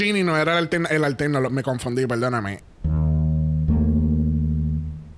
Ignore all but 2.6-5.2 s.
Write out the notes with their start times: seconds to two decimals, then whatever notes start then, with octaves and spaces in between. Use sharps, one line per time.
2.84 D#2
3.68 D#2 A3 A#3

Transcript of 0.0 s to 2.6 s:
y Ginny no era el, alterno, el alterno, lo- me confundí, perdóname.